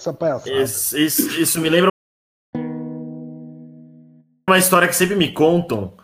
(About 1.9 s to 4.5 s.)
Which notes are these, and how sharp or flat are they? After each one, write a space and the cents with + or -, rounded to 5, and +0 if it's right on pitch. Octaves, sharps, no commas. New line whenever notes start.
D#3 +15 B3 -15